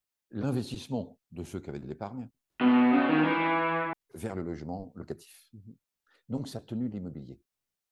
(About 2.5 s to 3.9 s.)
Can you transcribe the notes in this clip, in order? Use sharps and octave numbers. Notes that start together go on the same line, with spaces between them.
B2
C#3
D#3
E3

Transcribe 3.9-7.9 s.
vers le logement locatif. Mhm. Donc, ça a tenu l'immobilier.